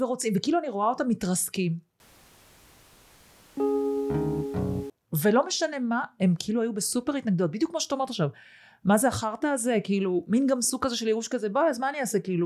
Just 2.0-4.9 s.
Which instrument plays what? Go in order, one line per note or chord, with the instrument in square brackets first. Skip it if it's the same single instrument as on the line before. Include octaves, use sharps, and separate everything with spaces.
[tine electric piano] C#4 G#4
[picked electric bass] D2 D#3
F#1 B1 F#2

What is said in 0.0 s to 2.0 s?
ורוצים וכאילו אני רואה אותם מתרסקים